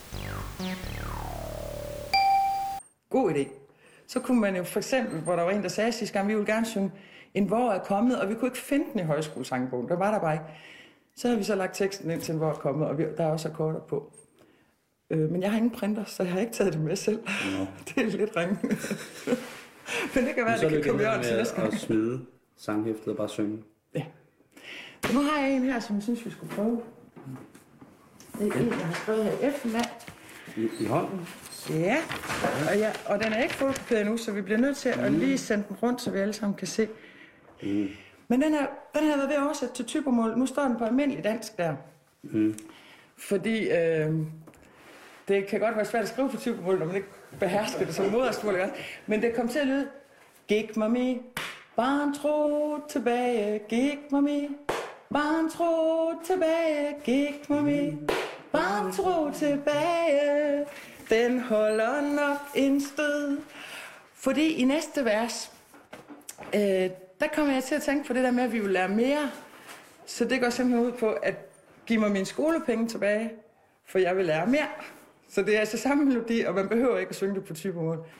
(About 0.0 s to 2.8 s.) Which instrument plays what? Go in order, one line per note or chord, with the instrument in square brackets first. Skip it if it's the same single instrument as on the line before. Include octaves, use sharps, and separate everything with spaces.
[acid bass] G1
F#3
D1
[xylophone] G5